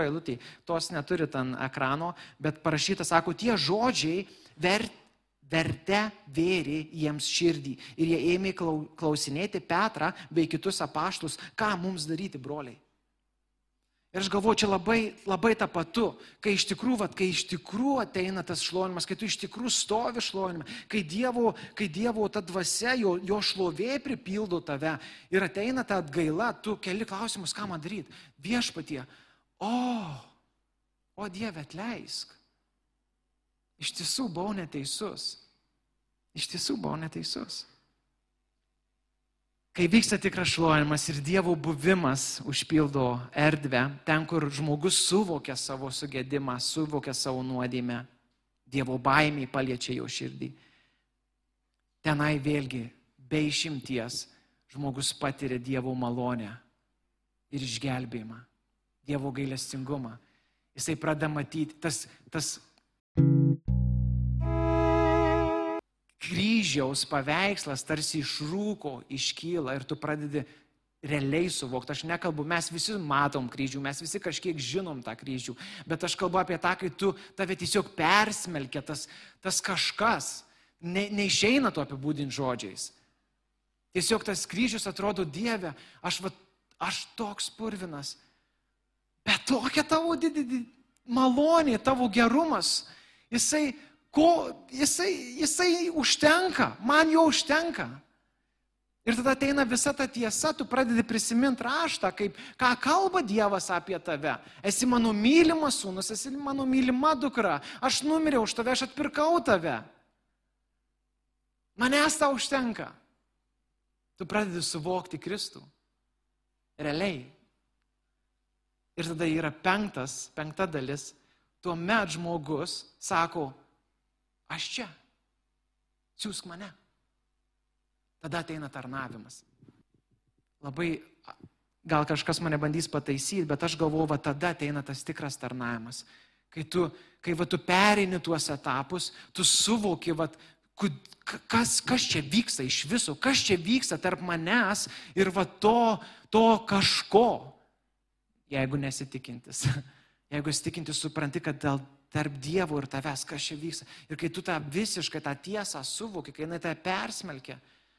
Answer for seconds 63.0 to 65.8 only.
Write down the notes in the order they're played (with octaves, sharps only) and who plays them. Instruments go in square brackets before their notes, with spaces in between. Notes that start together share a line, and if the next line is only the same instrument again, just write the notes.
[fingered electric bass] C#3 E3
B1
[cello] E4 G#4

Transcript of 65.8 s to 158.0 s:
kryžiaus paveikslas tarsi iš rūko iškyla ir tu pradedi realiai suvokti. Aš nekalbu, mes visi matom kryžių, mes visi kažkiek žinom tą kryžių, bet aš kalbu apie tą, kai tu tave tiesiog persmelkia tas, tas kažkas, ne, neišeina to apibūdinti žodžiais. Tiesiog tas kryžius atrodo Dieve, aš, va, aš toks purvinas, bet tokia tavo didį malonė, tavo gerumas, jisai, ko, jisai, jisai užtenka, man jo užtenka. Ir tada ateina visa ta tiesa, tu pradedi prisiminti raštą, kaip, ką kalba Dievas apie tave. Esi mano mylimas sūnus, esi mano mylima dukra, aš numiriau už tave, aš atpirkau tave. Manęs tau užtenka. Tu pradedi suvokti Kristų. Realiai. Ir tada yra penktas, penkta dalis. Tuomet žmogus sako, aš čia. Siūsk mane. Tada ateina tarnavimas. Labai, gal kažkas mane bandys pataisyti, bet aš galvoju, va tada ateina tas tikras tarnavimas. Kai tu, kai va tu perini tuos etapus, tu suvoki, va, kas, kas čia vyksta iš viso, kas čia vyksta tarp manęs ir va to, to kažko. Jeigu nesitikintis. Jeigu įsitikintis, supranti, kad dėl tarp Dievo ir tavęs, kas čia vyksta. Ir kai tu tą visiškai tą tiesą suvoki, kai jinai tą persmelkia,